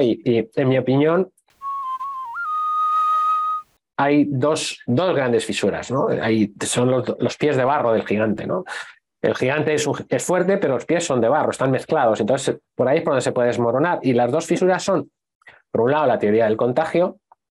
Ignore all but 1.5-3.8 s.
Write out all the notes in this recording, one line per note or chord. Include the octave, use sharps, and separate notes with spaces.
C#6
C6
C6
C#6
C6
A#5
F6
D#6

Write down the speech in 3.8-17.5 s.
hay dos, dos grandes fisuras, ¿no? Hay, son los, los, pies de barro del gigante, ¿no? El gigante es, es, fuerte, pero los pies son de barro, están mezclados. Entonces, por ahí es por donde se puede desmoronar. Y las dos fisuras son, por un lado, la teoría del contagio,